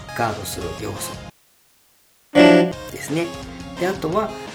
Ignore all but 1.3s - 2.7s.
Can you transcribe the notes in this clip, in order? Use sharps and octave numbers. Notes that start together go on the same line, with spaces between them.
F3 F#3 D4 E4